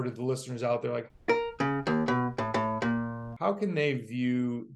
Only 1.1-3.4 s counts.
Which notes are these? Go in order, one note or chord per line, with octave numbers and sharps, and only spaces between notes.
A#4
C#3
D#2
B2
A2
A2
A#2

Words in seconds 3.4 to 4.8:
how can they view